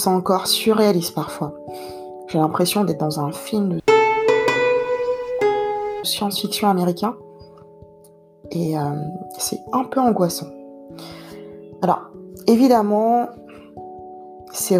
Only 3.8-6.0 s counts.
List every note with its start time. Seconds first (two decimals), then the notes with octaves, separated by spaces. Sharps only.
3.88 A4
4.28 B4
4.48 B4
5.41 G#4